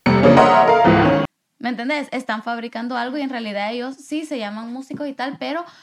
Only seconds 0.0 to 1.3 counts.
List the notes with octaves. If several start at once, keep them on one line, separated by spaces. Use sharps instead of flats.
F1 C3 G3 C#7
C#3 F3 A#3 C#4 D4
A#4 C#5 D#5 E5 F#5 C6
A4 A#4 F5
C#2 G#2 E3 F3
D#3 C#4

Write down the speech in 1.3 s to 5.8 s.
¿Me entendés? Están fabricando algo y en realidad ellos sí se llaman músicos y tal, pero